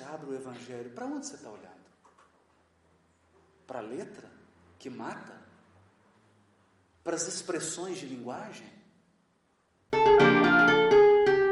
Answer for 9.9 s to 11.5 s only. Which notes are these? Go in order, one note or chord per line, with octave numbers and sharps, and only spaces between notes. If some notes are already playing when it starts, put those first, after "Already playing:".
A4
G#4
F3 A#3 D4 G4
F4
G#4
A4
G#4
G4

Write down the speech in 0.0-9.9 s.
abre o Evangelho, para onde você está olhando? Para a letra que mata? para as expressões de linguagem,